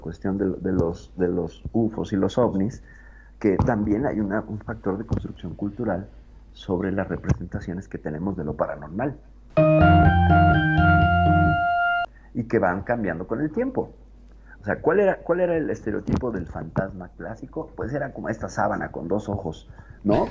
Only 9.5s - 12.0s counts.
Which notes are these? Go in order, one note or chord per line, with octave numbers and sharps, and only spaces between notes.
D#3 D#5
F2 F5
F2 G5
D#3 F5
D#3 G5
F2 F5
F2
D#3